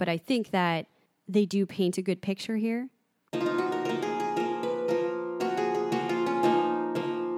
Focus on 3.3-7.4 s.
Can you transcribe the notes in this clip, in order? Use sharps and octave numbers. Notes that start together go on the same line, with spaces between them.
F3 A#3 D#4
F4
D#4
F#4
A#4
F3 A#3 A#4
G#4
G#4
F3 A#3 A#4
B4
F3 A#3 A#4
F3 A#3 F#4
G#4
G#4
F3 A#3 F#4
F4
C#4
F3 A#3 D#4
F3 A#3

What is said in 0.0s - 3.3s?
But I think that they do paint a good picture here.